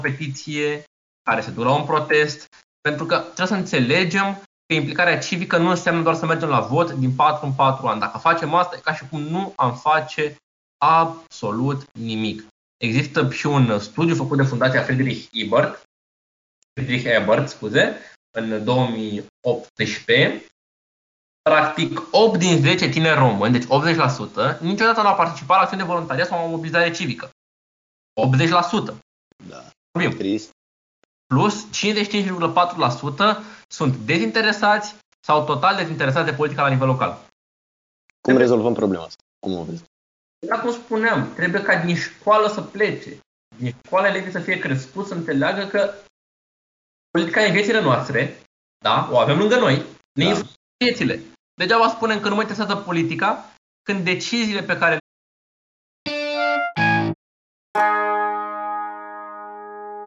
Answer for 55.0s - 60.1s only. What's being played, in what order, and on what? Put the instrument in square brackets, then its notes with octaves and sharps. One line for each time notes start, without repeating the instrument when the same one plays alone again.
[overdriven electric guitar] D4
[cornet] F5
[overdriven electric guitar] A2 E3 [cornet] G#5
[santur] G#3 D#4 G#4